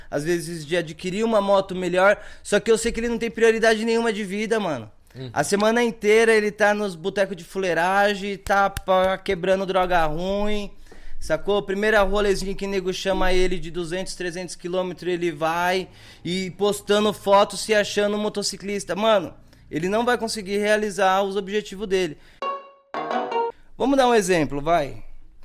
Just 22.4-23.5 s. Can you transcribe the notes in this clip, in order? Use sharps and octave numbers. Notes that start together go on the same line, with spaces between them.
C#5
D#3 F5
D3 B3 E4
A#4